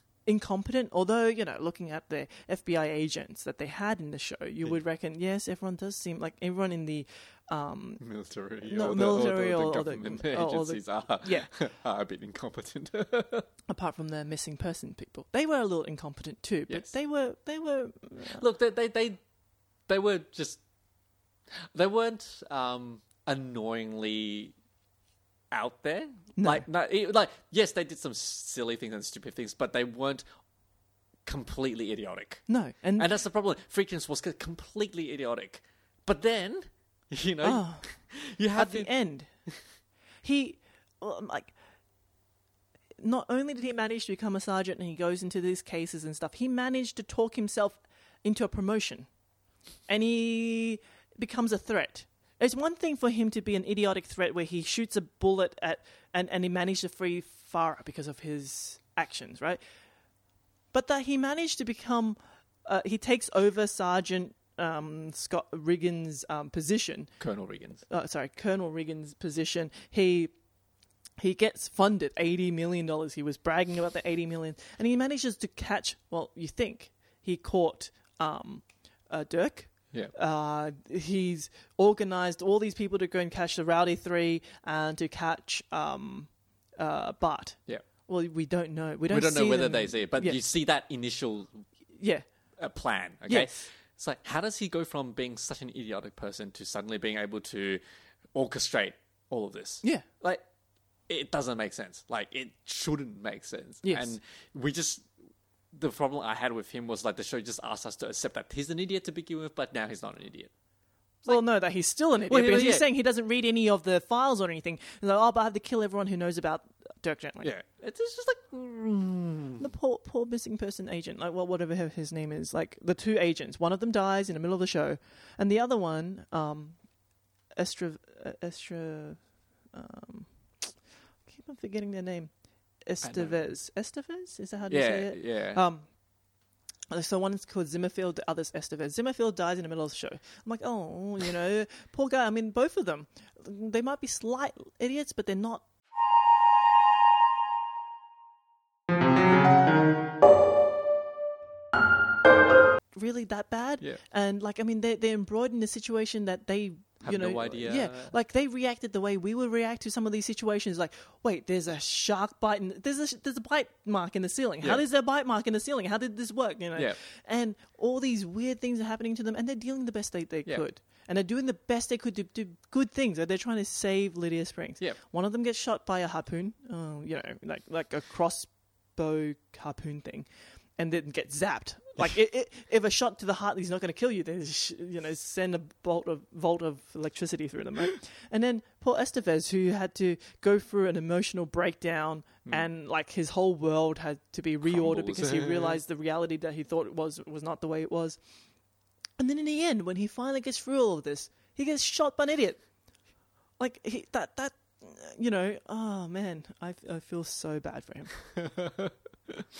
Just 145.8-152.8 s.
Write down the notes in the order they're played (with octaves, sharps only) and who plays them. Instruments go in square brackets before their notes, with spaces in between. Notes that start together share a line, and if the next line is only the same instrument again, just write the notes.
[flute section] G#5 A#5 C6
[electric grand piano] F3
C3
F#3
C#3
F#5
D#3
[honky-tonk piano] D5
F6
[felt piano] A4 C5 D6 [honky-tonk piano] G6
[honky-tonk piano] C5 [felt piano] D#6 F6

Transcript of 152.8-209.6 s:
really that bad. Yeah. And like, I mean, they're they're embroidered in a situation that they. Have you know, no idea. Yeah, like they reacted the way we would react to some of these situations. Like, wait, there's a shark bite, in, there's a there's a bite mark in the ceiling. How Yeah. is there a bite mark in the ceiling? How did this work? You know, Yeah. and all these weird things are happening to them, and they're dealing the best they, they Yeah. could, and they're doing the best they could to do good things. They're trying to save Lydia Springs. Yeah. One of them gets shot by a harpoon, uh, you know, like like a crossbow harpoon thing, and then gets zapped. Like it, it, if a shot to the heart is not going to kill you, then sh- you know send a bolt of volt of electricity through them. Right? and then Paul Estevez, who had to go through an emotional breakdown, hmm. and like his whole world had to be reordered Crumbles. because he eh? realized the reality that he thought it was was not the way it was. And then in the end, when he finally gets through all of this, he gets shot by an idiot. Like he, that that you know, oh man, I, I feel so bad for him.